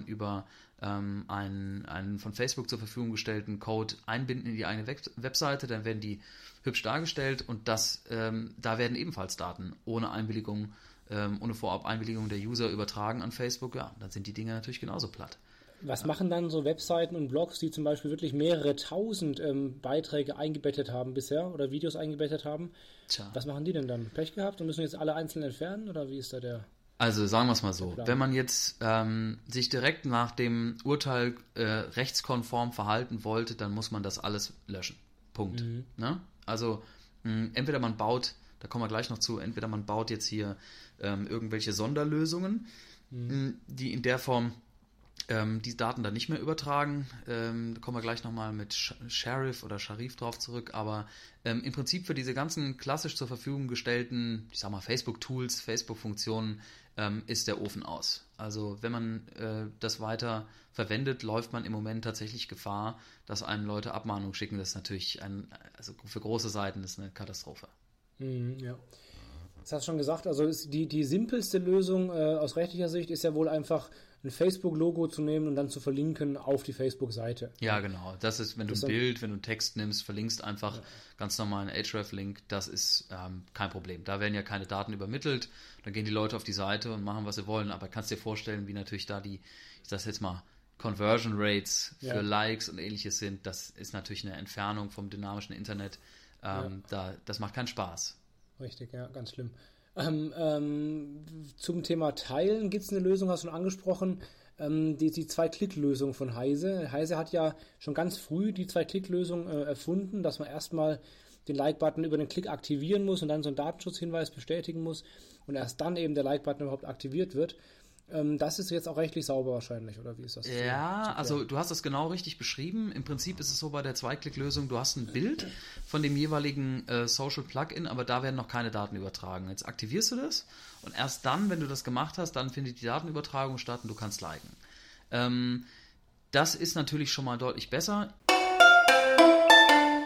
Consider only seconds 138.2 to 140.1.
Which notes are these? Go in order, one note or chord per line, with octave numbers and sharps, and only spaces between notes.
F#4
F5
C4
E4
A5
D4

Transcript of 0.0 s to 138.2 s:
über ähm, einen, einen von Facebook zur Verfügung gestellten Code einbinden in die eigene Web Webseite, dann werden die hübsch dargestellt und das, ähm, da werden ebenfalls Daten ohne Einwilligung ähm, ohne Vorab-Einwilligung der User übertragen an Facebook, ja, dann sind die Dinge natürlich genauso platt. Was machen dann so Webseiten und Blogs, die zum Beispiel wirklich mehrere tausend ähm, Beiträge eingebettet haben bisher oder Videos eingebettet haben? Tja. Was machen die denn dann? Pech gehabt und müssen jetzt alle einzeln entfernen oder wie ist da der? Also sagen wir es mal so, wenn man jetzt ähm, sich direkt nach dem Urteil äh, rechtskonform verhalten wollte, dann muss man das alles löschen. Punkt. Mhm. Ne? Also mh, entweder man baut da kommen wir gleich noch zu, entweder man baut jetzt hier ähm, irgendwelche Sonderlösungen, mhm. die in der Form ähm, die Daten dann nicht mehr übertragen. Ähm, da kommen wir gleich nochmal mit Sheriff oder Sharif drauf zurück. Aber ähm, im Prinzip für diese ganzen klassisch zur Verfügung gestellten, ich sag mal, Facebook-Tools, Facebook-Funktionen, ähm, ist der Ofen aus. Also wenn man äh, das weiter verwendet, läuft man im Moment tatsächlich Gefahr, dass einem Leute Abmahnungen schicken. Das ist natürlich ein, also für große Seiten ist eine Katastrophe. Mhm, ja. Das hast du schon gesagt, also die, die simpelste Lösung äh, aus rechtlicher Sicht ist ja wohl einfach ein Facebook-Logo zu nehmen und dann zu verlinken auf die Facebook-Seite. Ja, genau. Das ist, wenn du das ein Bild, wenn du einen Text nimmst, verlinkst einfach ja. ganz normal einen Href-Link, das ist ähm, kein Problem. Da werden ja keine Daten übermittelt, dann gehen die Leute auf die Seite und machen, was sie wollen, aber kannst dir vorstellen, wie natürlich da die, ich sag jetzt mal, Conversion Rates für ja. Likes und ähnliches sind, das ist natürlich eine Entfernung vom dynamischen Internet ähm, ja. da, das macht keinen Spaß. Richtig, ja, ganz schlimm. Ähm, ähm, zum Thema Teilen gibt es eine Lösung, hast du schon angesprochen, ähm, die, die Zwei-Klick-Lösung von Heise. Heise hat ja schon ganz früh die Zwei-Klick-Lösung äh, erfunden, dass man erstmal den Like-Button über den Klick aktivieren muss und dann so einen Datenschutzhinweis bestätigen muss und erst dann eben der Like-Button überhaupt aktiviert wird. Ähm, das ist jetzt auch rechtlich sauber wahrscheinlich, oder wie ist das? Ja, also du hast das genau richtig beschrieben. Im Prinzip ist es so bei der Zweiklick-Lösung, du hast ein Bild von dem jeweiligen äh, Social Plugin, aber da werden noch keine Daten übertragen. Jetzt aktivierst du das und erst dann, wenn du das gemacht hast, dann findet die Datenübertragung statt und du kannst liken. Ähm, das ist natürlich schon mal deutlich besser.